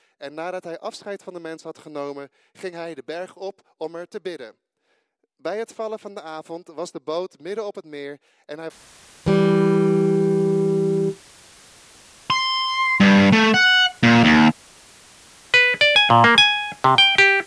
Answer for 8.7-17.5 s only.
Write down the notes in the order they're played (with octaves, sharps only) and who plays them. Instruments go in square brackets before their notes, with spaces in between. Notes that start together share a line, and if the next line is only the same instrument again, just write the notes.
[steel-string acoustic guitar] E3 G3
[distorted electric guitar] C6
G2
A3
F#5
A#2
D#2
[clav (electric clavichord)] B4
D5
G#5
A#2
A#3
G#5
C3
G5
G4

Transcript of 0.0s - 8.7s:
en nadat hij afscheid van de mensen had genomen, ging hij de berg op om er te bidden. Bij het vallen van de avond was de boot midden op het meer en hij